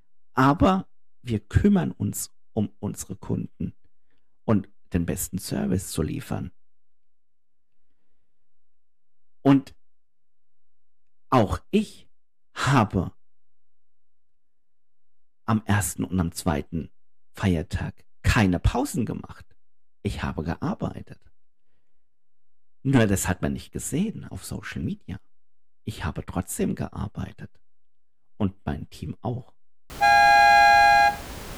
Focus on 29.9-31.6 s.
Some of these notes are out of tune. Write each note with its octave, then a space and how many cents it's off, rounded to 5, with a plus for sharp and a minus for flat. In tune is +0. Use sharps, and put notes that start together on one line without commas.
F5 -20 G#5 -30